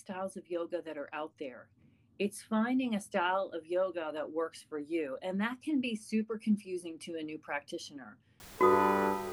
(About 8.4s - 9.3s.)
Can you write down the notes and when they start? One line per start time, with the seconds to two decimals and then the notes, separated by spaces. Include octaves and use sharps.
8.61 G2 F#4 A4 B4 D#6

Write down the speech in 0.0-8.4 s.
styles of yoga that are out there it's finding a style of yoga that works for you and that can be super confusing to a new practitioner